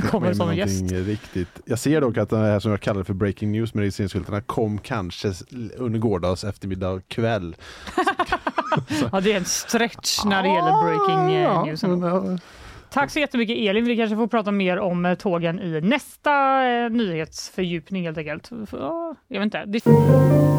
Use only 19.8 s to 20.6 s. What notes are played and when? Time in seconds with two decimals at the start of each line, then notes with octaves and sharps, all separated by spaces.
19.86 G1 A#3 A#4
20.03 G1
20.08 C4 C5
20.19 F3
20.30 D4 D5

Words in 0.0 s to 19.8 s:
kommer som gäst. riktigt. Jag ser dock att det här som jag kallar för breaking news med registreringsskyltarna kom kanske under gårdagens eftermiddag och kväll. Ja, det är en stretch när det gäller breaking eh, Ja, news. ja. Tack så jättemycket Elin. Vi kanske får prata mer om eh, tågen i nästa eh, nyhetsfördjupning helt enkelt. För, jag vet inte. Det